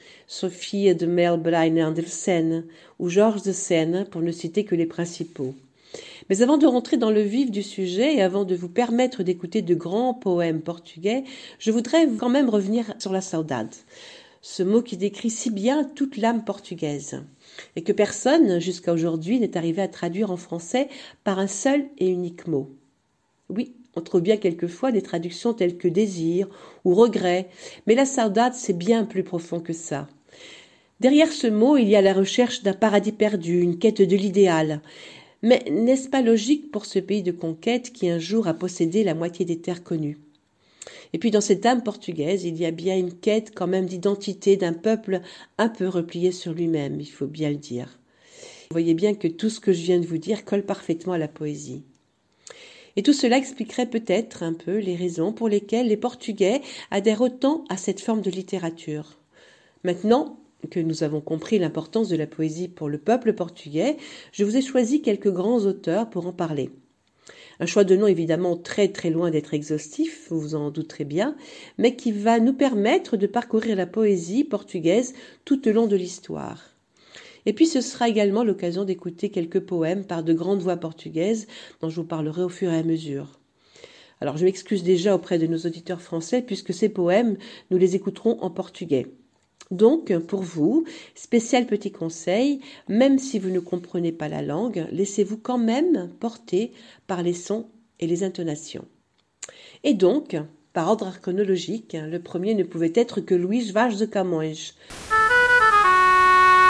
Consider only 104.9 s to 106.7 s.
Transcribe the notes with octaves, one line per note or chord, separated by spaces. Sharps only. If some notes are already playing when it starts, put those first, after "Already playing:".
A4
B4
B4
A4
G#4
F#4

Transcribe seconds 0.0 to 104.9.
Sophia de Melbraine Andersen ou Georges de Seine, pour ne citer que les principaux. Mais avant de rentrer dans le vif du sujet et avant de vous permettre d'écouter de grands poèmes portugais, je voudrais quand même revenir sur la saudade, ce mot qui décrit si bien toute l'âme portugaise, et que personne, jusqu'à aujourd'hui, n'est arrivé à traduire en français par un seul et unique mot. Oui, on trouve bien quelquefois des traductions telles que désir ou regret, mais la saudade, c'est bien plus profond que ça. Derrière ce mot, il y a la recherche d'un paradis perdu, une quête de l'idéal. Mais n'est-ce pas logique pour ce pays de conquête qui un jour a possédé la moitié des terres connues? Et puis dans cette âme portugaise, il y a bien une quête quand même d'identité d'un peuple un peu replié sur lui-même, il faut bien le dire. Vous voyez bien que tout ce que je viens de vous dire colle parfaitement à la poésie. Et tout cela expliquerait peut-être un peu les raisons pour lesquelles les Portugais adhèrent autant à cette forme de littérature. Maintenant que nous avons compris l'importance de la poésie pour le peuple portugais, je vous ai choisi quelques grands auteurs pour en parler. Un choix de noms évidemment très très loin d'être exhaustif, vous vous en douterez bien, mais qui va nous permettre de parcourir la poésie portugaise tout au long de l'histoire. Et puis ce sera également l'occasion d'écouter quelques poèmes par de grandes voix portugaises dont je vous parlerai au fur et à mesure. Alors je m'excuse déjà auprès de nos auditeurs français puisque ces poèmes, nous les écouterons en portugais. Donc, pour vous, spécial petit conseil, même si vous ne comprenez pas la langue, laissez-vous quand même porter par les sons et les intonations. Et donc, par ordre chronologique, le premier ne pouvait être que Luís Vaz de Camões,